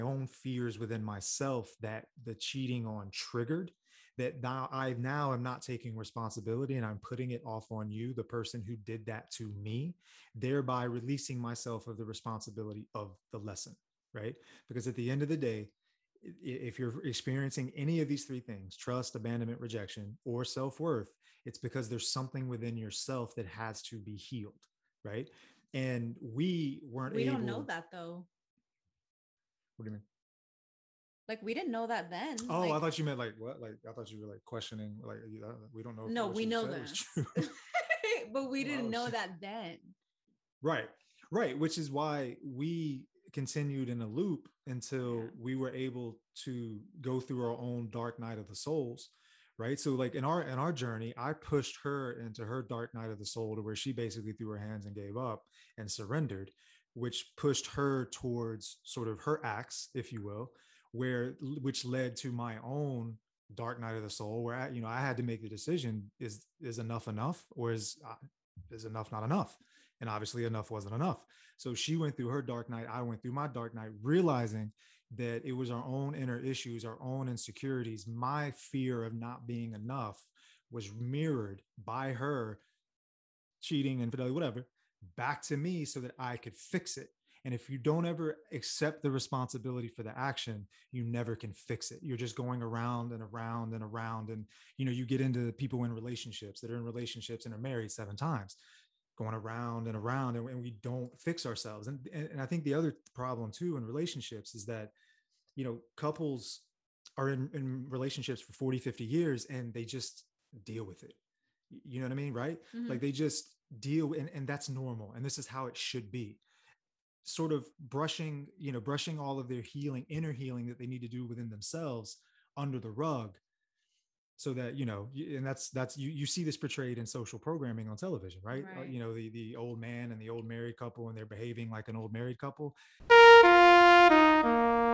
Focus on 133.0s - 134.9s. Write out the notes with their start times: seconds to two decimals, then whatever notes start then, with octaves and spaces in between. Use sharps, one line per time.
133.10 A#4
133.43 F4
134.10 D#4
134.44 A#3